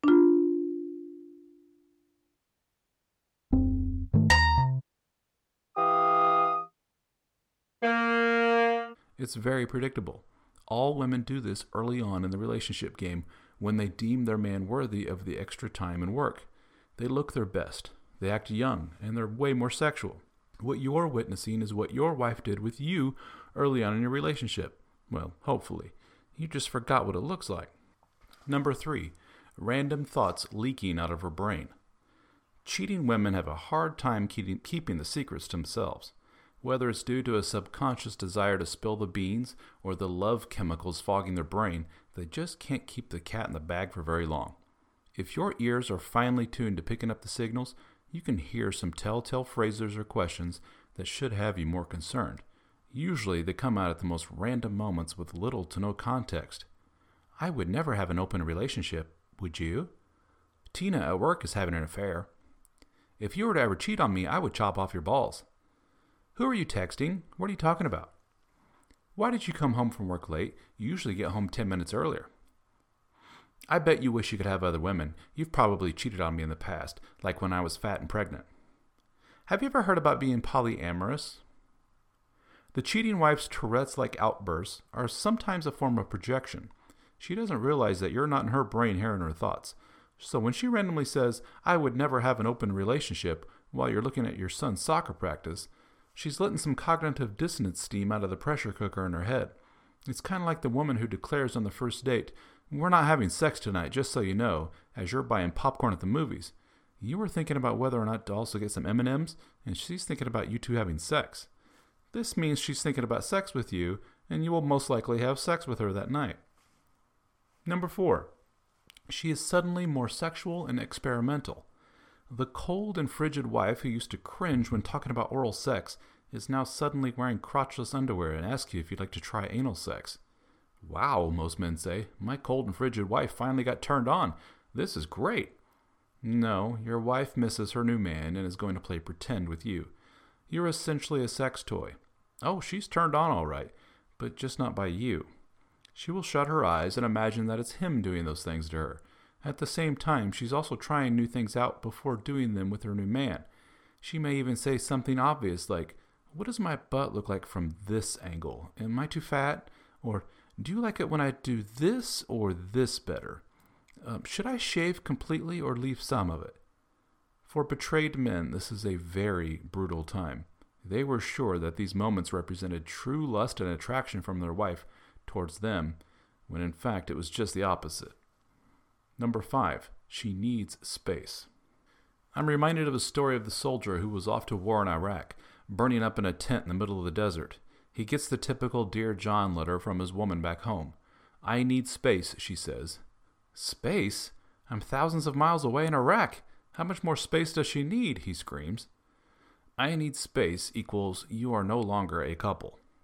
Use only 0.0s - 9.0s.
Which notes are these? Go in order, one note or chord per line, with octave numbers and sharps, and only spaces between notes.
D4 F4
D1 F2 C4
G#2 D#3 A3
D#2 A#5
C3
E3 G4 F5 D#6
A#3